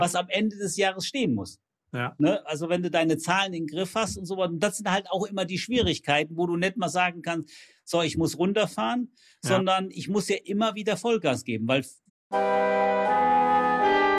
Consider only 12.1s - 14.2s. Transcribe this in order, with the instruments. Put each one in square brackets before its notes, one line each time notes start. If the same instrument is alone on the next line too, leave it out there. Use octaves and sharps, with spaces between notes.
[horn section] G3 C4 D#4 B4 [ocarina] G5
[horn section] G#2 F3 B3 [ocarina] G#5
[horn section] G#3 D4 G4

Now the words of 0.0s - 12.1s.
was am Ende des Jahres stehen muss. Ja. Ne? Also wenn du deine Zahlen in den Griff hast und so weiter. Und das sind halt auch immer die Schwierigkeiten, wo du nicht mal sagen kannst, so, ich muss runterfahren, ja. sondern ich muss ja immer wieder Vollgas geben, weil